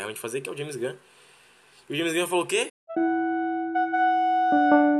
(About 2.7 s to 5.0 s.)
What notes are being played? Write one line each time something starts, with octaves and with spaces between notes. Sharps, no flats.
E5
E4 F#5
F#5
F#5
D4
D4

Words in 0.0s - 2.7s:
realmente fazer, que é o James Gunn. E o James Gunn falou o quê?